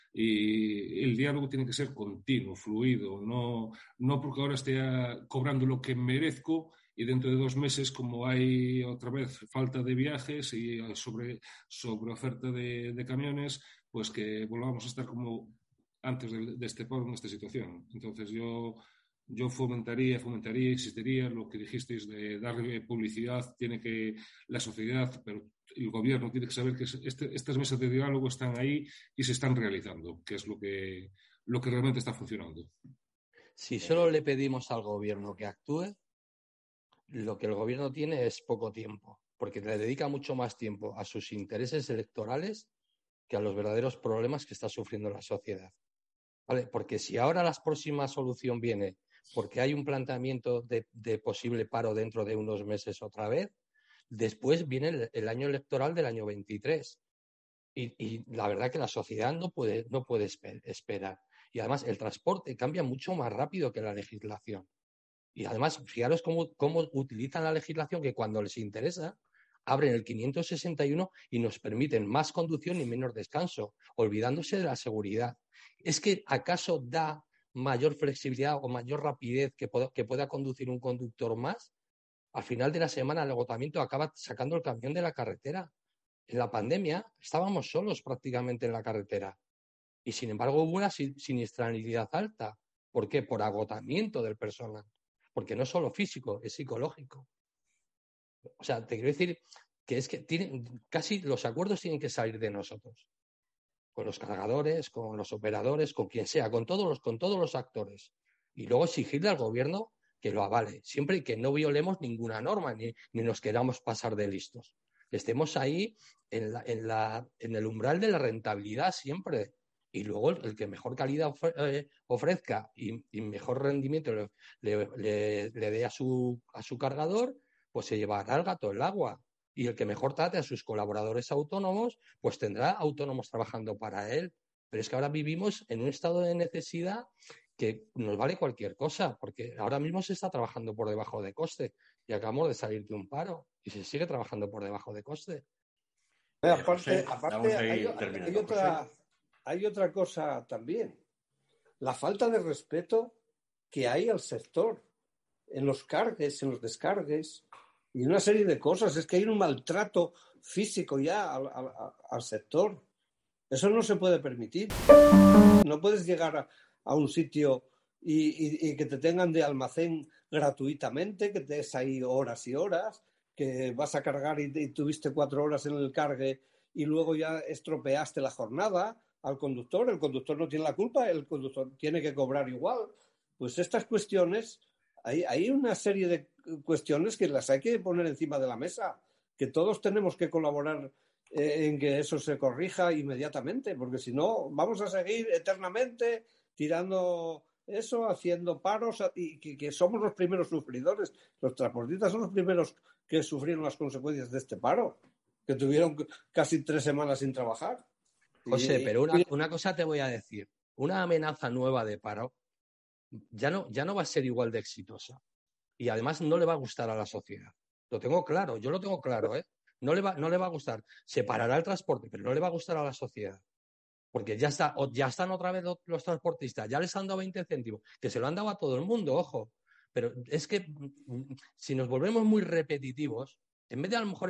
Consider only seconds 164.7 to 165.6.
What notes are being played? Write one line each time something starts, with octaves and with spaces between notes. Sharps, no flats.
D4 D5
G2
G#3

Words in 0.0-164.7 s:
Y el diálogo tiene que ser continuo, fluido, no, no porque ahora esté cobrando lo que merezco y dentro de dos meses, como hay otra vez falta de viajes y sobre, sobre oferta de, de camiones, pues que volvamos a estar como antes de, de este paro en esta situación. Entonces yo, yo fomentaría, fomentaría, insistiría lo que dijisteis de darle publicidad, tiene que la sociedad, pero el gobierno tiene que saber que este, estas mesas de diálogo están ahí y se están realizando, que es lo que, lo que realmente está funcionando. Si solo le pedimos al gobierno que actúe, lo que el gobierno tiene es poco tiempo, porque le dedica mucho más tiempo a sus intereses electorales que a los verdaderos problemas que está sufriendo la sociedad. Porque si ahora la próxima solución viene porque hay un planteamiento de, de posible paro dentro de unos meses otra vez, después viene el, año electoral del año 23. Y, la verdad que la sociedad no puede, no puede esper esperar. Y además el transporte cambia mucho más rápido que la legislación. Y además, fijaros cómo, cómo utilizan la legislación que cuando les interesa, abren el 561 y nos permiten más conducción y menos descanso, olvidándose de la seguridad. ¿Es que acaso da mayor flexibilidad o mayor rapidez que, pueda, que pueda conducir un conductor más? Al final de la semana el agotamiento acaba sacando el camión de la carretera. En la pandemia estábamos solos prácticamente en la carretera y sin embargo hubo una siniestralidad alta. ¿Por qué? Por agotamiento del personal porque no es solo físico, es psicológico. O sea, te quiero decir que es que tienen, casi los acuerdos tienen que salir de nosotros, con los cargadores, con los operadores, con quien sea, con todos los, con todos los actores. Y luego exigirle al gobierno que lo avale, siempre y que no violemos ninguna norma ni, ni nos queramos pasar de listos. Estemos ahí en, la, en, la, en el umbral de la rentabilidad siempre, y luego el, que mejor calidad eh, ofrezca y, mejor rendimiento le, le, le, dé a su, a su cargador, pues se llevará el gato el agua. Y el que mejor trate a sus colaboradores autónomos, pues tendrá autónomos trabajando para él. Pero es que ahora vivimos en un estado de necesidad que nos vale cualquier cosa, porque ahora mismo se está trabajando por debajo de coste y acabamos de salir de un paro y se sigue trabajando por debajo de coste. Eh, aparte, aparte hay, hay, otra, hay otra cosa también, la falta de respeto que hay al sector, en los cargues, en los descargues, y una serie de cosas. Es que hay un maltrato físico ya al, al, sector. Eso no se puede permitir.